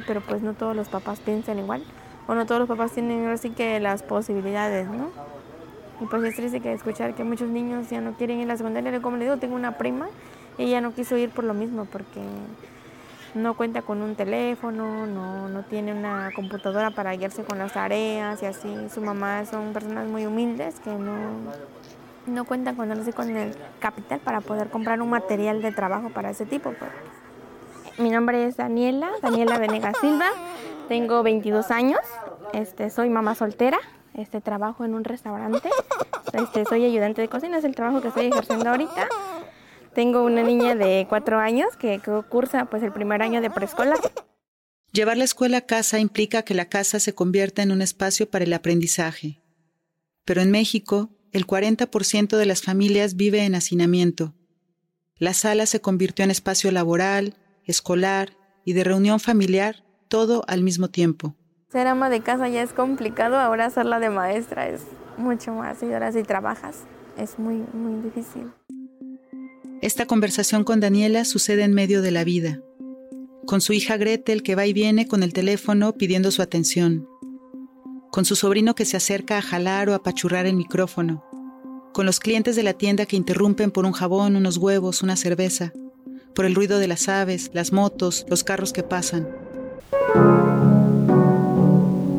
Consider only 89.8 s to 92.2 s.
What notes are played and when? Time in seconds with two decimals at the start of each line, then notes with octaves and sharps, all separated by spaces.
89.93 C#5
90.01 B4
90.08 A4
90.15 C#3 F3 G#3 F4 G#4
90.62 C#3 F3 G#3
91.08 D3 F#3 B3 D4 F#4
91.56 D3 F#3 B3 D4
92.03 C#4